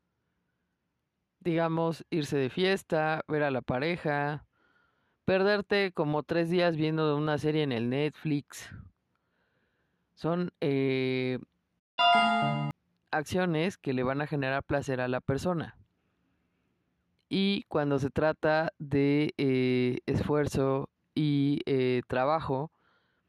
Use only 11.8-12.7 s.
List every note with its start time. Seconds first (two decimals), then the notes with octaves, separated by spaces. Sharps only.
11.99 F5 B5 D#6
12.13 A3 G#5 C7
12.42 D3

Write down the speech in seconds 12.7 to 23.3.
acciones que le van a generar placer a la persona. Y cuando se trata de eh, esfuerzo y eh, trabajo,